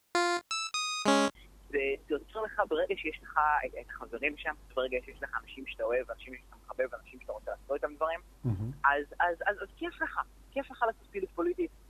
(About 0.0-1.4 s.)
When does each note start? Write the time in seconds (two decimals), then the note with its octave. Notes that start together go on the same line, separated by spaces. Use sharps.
0.15 F4
0.51 E6
0.74 D#6
1.06 G#3 C#4